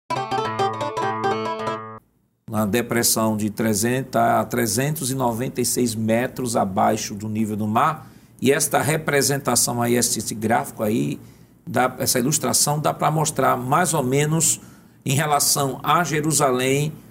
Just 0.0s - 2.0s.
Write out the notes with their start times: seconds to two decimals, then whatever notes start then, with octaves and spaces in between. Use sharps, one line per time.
0.10 E4
0.16 A3 G4
0.31 G4
0.38 A4
0.45 A2
0.59 G4
0.73 A3
0.81 D4
0.97 E4
1.02 A2 G4
1.24 G4
1.31 A3
1.45 E4
1.59 A2
1.67 E4